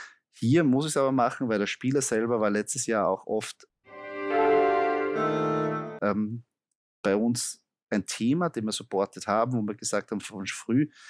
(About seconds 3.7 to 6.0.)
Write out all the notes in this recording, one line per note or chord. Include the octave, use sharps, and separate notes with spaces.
D4 G4 C5
F4 F#4 A4 F5
A#2 D#3 A3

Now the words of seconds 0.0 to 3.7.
Hier muss ich es aber machen, weil der Spieler selber war letztes Jahr auch oft